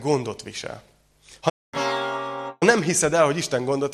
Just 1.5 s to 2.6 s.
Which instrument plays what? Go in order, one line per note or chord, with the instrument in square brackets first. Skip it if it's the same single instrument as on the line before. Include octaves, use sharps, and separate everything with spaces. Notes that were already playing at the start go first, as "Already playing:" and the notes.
[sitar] C3 A#3 C#4